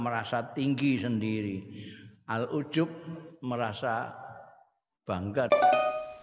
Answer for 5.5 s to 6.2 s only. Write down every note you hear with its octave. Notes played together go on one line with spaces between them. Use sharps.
D5
F#5
D#5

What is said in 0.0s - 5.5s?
merasa tinggi sendiri al ujub merasa bangga